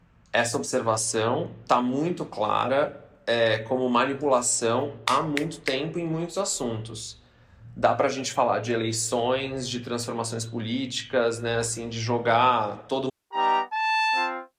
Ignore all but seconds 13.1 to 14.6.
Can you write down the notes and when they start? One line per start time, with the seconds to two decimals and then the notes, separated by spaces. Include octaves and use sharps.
13.32 G3 B3 D#4 G4 A#5
13.73 A5
14.13 C4 F4